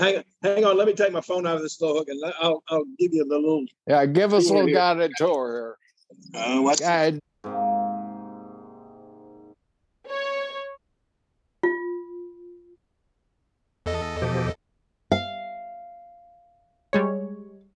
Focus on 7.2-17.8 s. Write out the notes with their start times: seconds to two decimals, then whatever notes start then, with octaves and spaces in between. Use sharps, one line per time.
7.44 G#2 C3 A#3
10.09 C#5
11.63 F4
13.86 E2 A4 D#5
14.22 B2 F3 G4
15.12 F5
16.93 G3 G#3 C#5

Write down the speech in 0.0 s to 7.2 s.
hang hang on. Let me take my phone out of the slow hook and let- I'll I'll give you the little. Yeah, give us a little Here. guided tour Uh, what's here. Uh,